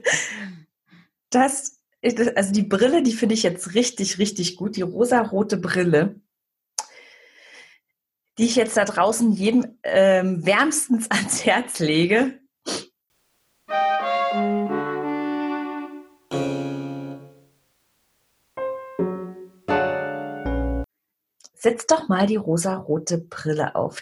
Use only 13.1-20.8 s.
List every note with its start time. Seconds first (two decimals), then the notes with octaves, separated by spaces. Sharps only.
13.70 D#5 G5
14.02 C#5 F5
14.35 G#3
14.70 D3 F#4
15.02 D4 F#4
16.32 F2 C#3
18.57 C5
18.99 F#3
19.68 D3 F#3 G#3 G#4 D5 F5 F#5 A5
20.45 A#1 C#4 B4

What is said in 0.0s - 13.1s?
das, ist- also die Brille, die finde ich jetzt richtig, richtig gut. Die rosarote Brille, die ich jetzt da draußen jedem ähm, wärmstens ans Herz lege.